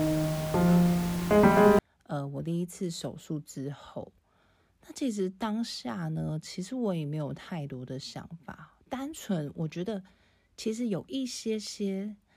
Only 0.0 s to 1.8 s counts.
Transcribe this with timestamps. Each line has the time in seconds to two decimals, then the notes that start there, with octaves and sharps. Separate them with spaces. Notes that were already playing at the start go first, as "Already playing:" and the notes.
Already playing: D#3
0.54 F3
1.31 G#3
1.43 G3
1.57 G#3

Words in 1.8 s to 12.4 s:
呃，我第一次手术之后，那其实当下呢，其实我也没有太多的想法，单纯我觉得其实有一些些